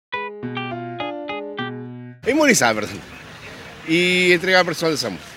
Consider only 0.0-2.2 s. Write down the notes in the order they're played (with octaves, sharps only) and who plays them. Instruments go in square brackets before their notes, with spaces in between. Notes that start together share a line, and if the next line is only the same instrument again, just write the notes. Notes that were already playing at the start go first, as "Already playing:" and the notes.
[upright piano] G#3 [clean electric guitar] B4
[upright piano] B2
[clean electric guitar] G4
[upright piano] F4
[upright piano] D4 [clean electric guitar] G#4
[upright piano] G#3 [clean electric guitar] G#4
[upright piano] B2 [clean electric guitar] G4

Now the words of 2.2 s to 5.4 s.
Inmovilizada, perdón. Y entregada al personal de SAMU.